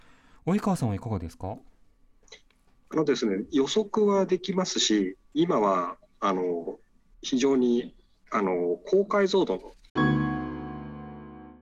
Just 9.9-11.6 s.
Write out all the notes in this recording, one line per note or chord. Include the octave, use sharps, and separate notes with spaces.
D2 D#3 B3 C#6 G#6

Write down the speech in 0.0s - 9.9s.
及川さんはいかがですか？あのですね、予測はできますし、今は、あの、非常に、あの、高解像度の